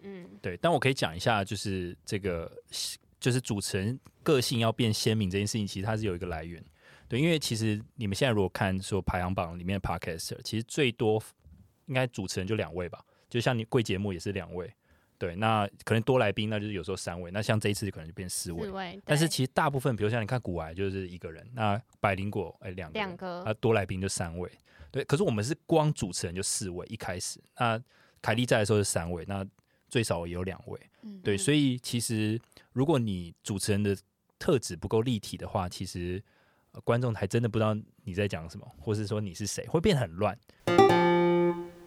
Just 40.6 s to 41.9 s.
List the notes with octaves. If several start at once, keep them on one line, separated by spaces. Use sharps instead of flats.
F3
G4
F3